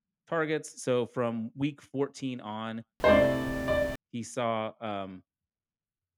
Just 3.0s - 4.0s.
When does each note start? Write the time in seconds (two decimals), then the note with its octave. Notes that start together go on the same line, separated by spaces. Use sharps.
3.04 C5
3.08 C3 A3 E4 D5
3.68 D5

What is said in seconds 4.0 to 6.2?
he saw. Um,